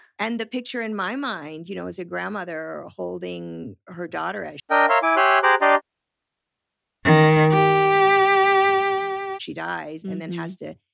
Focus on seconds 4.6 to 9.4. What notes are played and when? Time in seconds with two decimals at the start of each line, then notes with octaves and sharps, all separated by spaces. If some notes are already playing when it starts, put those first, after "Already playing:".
4.71 D4 A#4 D#5 G5
4.89 A#4 C#5 E5 F5 C6
5.03 E4 G#5 D6
5.16 G4 C#5 E5 G#5 C6 F#6
5.43 G4 G#4 C5 A#5 D6 F#6
5.61 D4 G4 D5 D#5 A#5 C6
7.04 D#3
7.52 G4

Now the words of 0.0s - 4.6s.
And the picture in my mind, you know, is a grandmother holding her daughter as